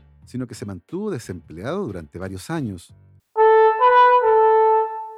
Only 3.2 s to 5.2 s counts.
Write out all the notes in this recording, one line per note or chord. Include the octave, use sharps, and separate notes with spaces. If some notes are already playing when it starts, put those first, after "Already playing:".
A4
B4
A4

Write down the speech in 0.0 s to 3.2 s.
sino que se mantuvo desempleado durante varios años.